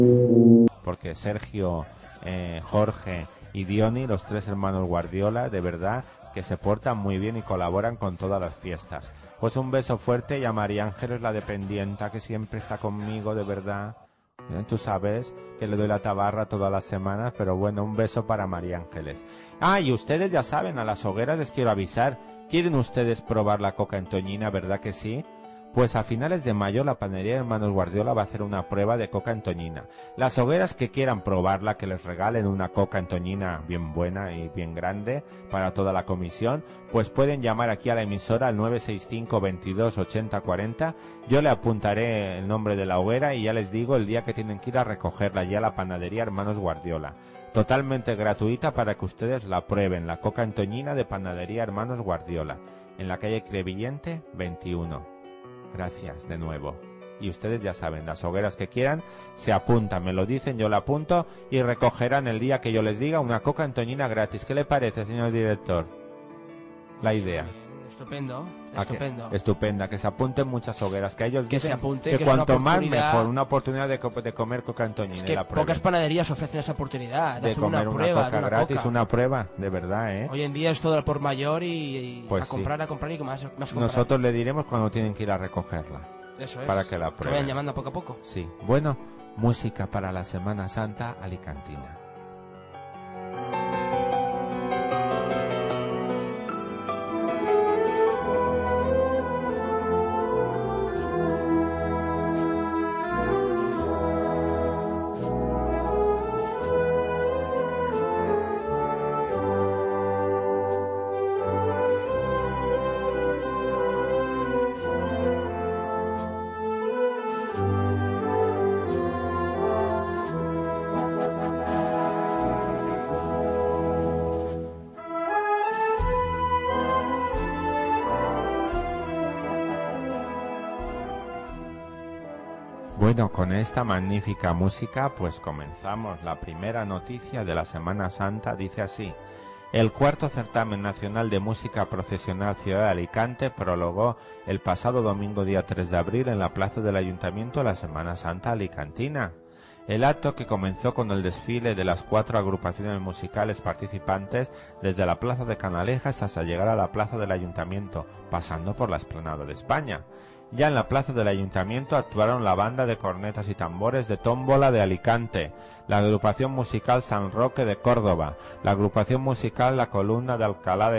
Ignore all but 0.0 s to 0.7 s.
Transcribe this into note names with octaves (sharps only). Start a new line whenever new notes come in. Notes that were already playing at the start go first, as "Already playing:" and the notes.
Already playing: B2
A#2